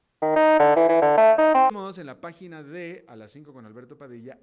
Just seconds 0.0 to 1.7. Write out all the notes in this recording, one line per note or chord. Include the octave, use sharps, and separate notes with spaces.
D#3
D#4
D3
E3
E3
D3
A3
D#4
C4